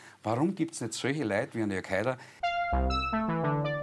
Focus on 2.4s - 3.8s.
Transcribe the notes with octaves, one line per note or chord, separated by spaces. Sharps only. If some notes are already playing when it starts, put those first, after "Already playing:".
F5
C2
E6
A3
E3
D3
D5